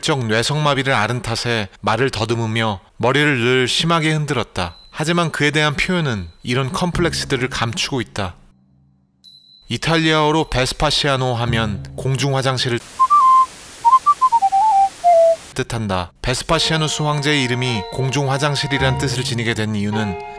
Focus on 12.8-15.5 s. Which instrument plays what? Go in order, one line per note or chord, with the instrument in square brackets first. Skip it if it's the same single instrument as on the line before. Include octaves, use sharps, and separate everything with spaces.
[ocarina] C6
D6
C6
A#5
C6
D6
C6
A#5
G5
G5
A5
G5
F5
E5